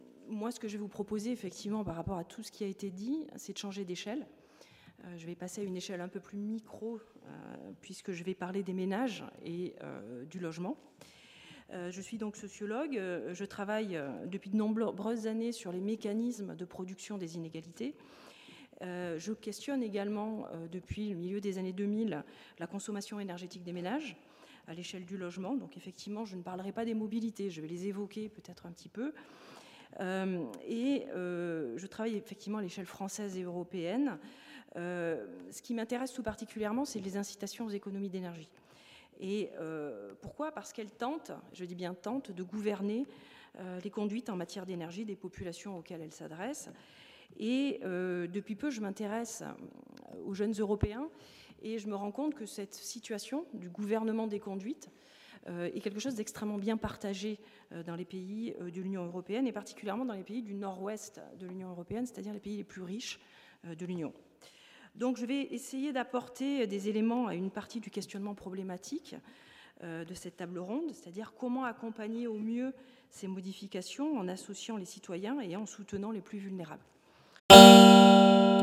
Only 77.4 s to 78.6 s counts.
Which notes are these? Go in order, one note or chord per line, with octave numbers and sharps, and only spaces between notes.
G3 A#3